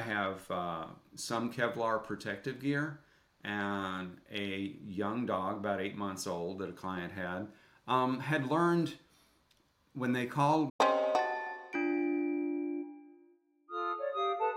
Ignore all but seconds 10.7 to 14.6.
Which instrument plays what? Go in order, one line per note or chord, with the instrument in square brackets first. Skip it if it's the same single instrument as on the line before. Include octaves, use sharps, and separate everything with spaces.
[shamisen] C4 C#4 [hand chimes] G4 C5 D#5
[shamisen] F#4 [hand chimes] A5 A6
[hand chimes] D4 F4 D7
[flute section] F4 A4 D#6 F6
C#5 D5
G4 F5 D#6
A4 B4 A5